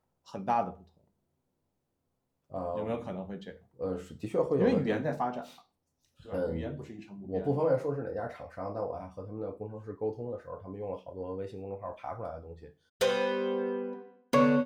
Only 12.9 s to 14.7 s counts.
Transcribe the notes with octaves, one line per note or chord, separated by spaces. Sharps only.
G3 B3 C5
D3 B3 C#5